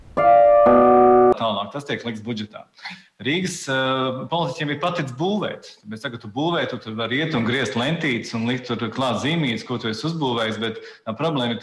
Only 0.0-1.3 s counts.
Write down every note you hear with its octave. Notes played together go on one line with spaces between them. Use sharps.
D5 F5
B2